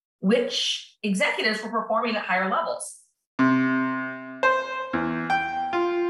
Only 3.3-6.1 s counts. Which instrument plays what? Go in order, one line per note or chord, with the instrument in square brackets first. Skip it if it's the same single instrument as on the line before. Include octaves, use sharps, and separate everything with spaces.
[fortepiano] C3
C5
E2
G5
F4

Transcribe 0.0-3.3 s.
which executives were performing at higher levels?